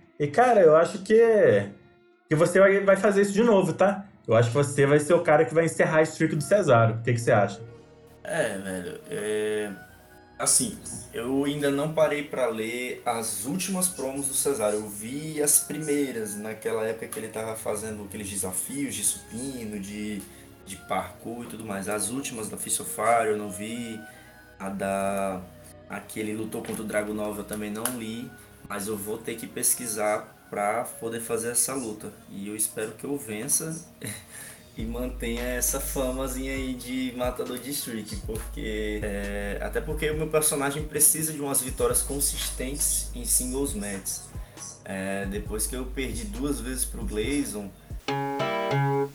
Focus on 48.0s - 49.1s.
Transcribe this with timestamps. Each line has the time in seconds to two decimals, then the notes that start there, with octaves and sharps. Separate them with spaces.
48.08 C#3
48.39 G3 A#3 E4
48.71 C#3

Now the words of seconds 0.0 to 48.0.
E, cara, eu acho que, que você vai, vai fazer isso de novo, tá? Eu acho que você vai ser o cara que vai encerrar a streak do Cesaro. O que, que você acha? É, velho. É... Assim, eu ainda não parei para ler as últimas promos do Cesário. Eu vi as primeiras, naquela época que ele tava fazendo aqueles desafios de supino, de, de parkour e tudo mais. As últimas da Fist of Fire eu não vi. A da. Aquele lutou contra o Drago Nova eu também não li. Mas eu vou ter que pesquisar para poder fazer essa luta. E eu espero que eu vença. e mantenha essa famazinha aí de matador de streak, porque é, até porque o meu personagem precisa de umas vitórias consistentes em singles matches. É, depois que eu perdi duas vezes pro Glazon,